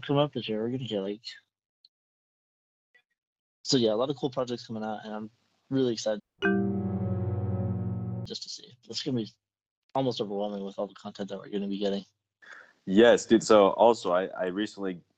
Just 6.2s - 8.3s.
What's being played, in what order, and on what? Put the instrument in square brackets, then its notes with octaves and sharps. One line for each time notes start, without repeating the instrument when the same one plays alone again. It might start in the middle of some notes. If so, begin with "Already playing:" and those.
[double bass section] G2 A#2 F#3 [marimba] G3 E4 G4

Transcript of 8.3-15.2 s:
just to see. It's gonna be almost overwhelming with all the content that we're gonna be getting. Yes, dude. So also, I I recently